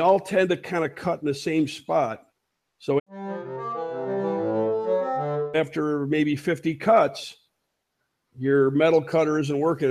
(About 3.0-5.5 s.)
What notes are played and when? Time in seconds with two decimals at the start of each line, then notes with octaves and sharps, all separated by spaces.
3.09 G3
3.25 F3
3.40 C3
3.56 A#3
3.73 E3
3.88 C3
4.05 G3
4.20 E3
4.36 A2
4.52 A3
4.68 A3
4.83 F#3
4.99 C4
5.15 D3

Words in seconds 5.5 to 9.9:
after maybe 50 cuts, your metal cutter isn't working